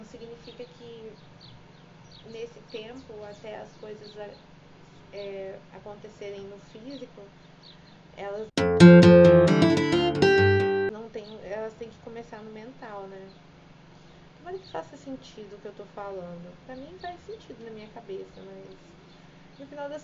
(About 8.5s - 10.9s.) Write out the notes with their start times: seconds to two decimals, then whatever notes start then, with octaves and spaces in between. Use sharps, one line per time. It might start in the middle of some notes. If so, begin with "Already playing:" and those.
8.57 F2
8.80 F2 F3
9.02 F2 F3
9.25 E3
9.47 D3 G3
9.62 E4
9.70 D3
9.77 E4
9.92 D2 F4
10.15 D2
10.22 G4
10.38 G2
10.60 G2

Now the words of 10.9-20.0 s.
não têm. Elas têm que começar no mental, né? Tomara que faça sentido o que eu tô falando. Pra mim faz sentido na minha cabeça, mas no final das